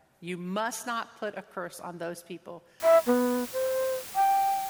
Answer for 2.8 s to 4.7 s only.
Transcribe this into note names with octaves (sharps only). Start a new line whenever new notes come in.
E5
B3
C5
G5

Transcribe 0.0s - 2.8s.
You must not put a curse on those people